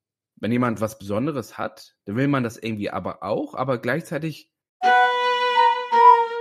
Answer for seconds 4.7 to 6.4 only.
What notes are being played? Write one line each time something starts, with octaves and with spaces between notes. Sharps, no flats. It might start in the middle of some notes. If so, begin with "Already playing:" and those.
B4 F#5
A#5
A#4 A#5
B5
A#5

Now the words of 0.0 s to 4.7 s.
wenn jemand was Besonderes hat, dann will man das irgendwie aber auch, aber gleichzeitig